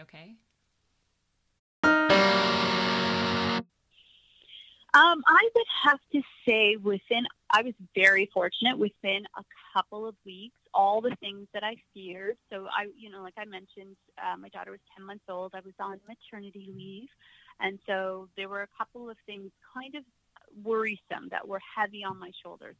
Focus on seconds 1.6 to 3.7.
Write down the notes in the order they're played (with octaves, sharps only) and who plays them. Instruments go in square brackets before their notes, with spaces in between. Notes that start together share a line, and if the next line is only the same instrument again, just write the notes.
[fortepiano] D#4 F6
[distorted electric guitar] F#3 A#3 [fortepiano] G3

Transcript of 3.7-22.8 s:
Um, I would have to say within, I was very fortunate within a couple of weeks, all the things that I feared. So I, you know, like I mentioned, uh, my daughter was 10 months old. I was on maternity leave. And so there were a couple of things kind of worrisome that were heavy on my shoulders.